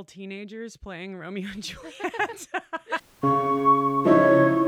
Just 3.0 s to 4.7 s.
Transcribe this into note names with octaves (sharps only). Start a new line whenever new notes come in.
C#3 C#6
F3 D#4 E4 C#5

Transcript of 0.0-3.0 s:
teenagers playing Romeo and Juliet.